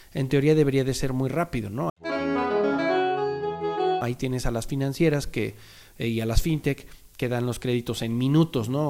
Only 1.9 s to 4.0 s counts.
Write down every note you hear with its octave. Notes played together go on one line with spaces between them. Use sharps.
E2 E4
C#4
E2
E2 B3
E3 G#3
C#4
C#3
E4
C#3 F#4
C#3
G#4
E2
E3 G#4
E3 G#4
E3 F#4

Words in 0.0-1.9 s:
en teoría debería de ser muy rápido, ¿no?